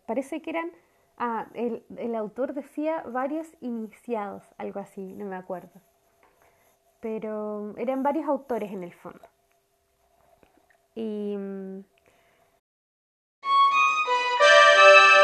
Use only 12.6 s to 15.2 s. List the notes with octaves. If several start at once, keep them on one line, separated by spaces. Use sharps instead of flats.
C#6
D#6
B4 B5
D5 E5 G6 A#6
G4 E6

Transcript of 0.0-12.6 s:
Parece que eran. Ah, el, el autor decía varios iniciados, algo así, no me acuerdo. Pero eran varios autores en el fondo. Y mm,